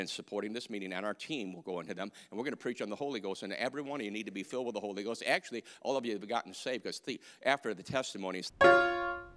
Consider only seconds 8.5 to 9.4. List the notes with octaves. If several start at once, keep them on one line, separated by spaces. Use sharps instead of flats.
F4 C#5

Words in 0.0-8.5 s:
been supporting this meeting, and our team will go into them, and we're going to preach on the Holy Ghost. And every one of you need to be filled with the Holy Ghost. Actually, all of you have gotten saved because the, after the testimonies,